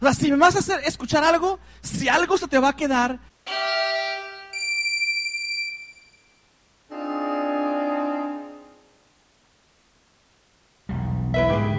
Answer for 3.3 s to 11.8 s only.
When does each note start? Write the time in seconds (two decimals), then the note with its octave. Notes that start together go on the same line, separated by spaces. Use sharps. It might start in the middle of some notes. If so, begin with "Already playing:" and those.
3.46 G4 E5 F6
4.53 D7
6.91 C4 D4 D#4 F4 G#4
10.89 E1 B1 G3
11.34 E4 B4 E5
11.50 G#2 D3 G4 G#4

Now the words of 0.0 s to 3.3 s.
sea, si me vas a hacer escuchar algo, si algo se te va a quedar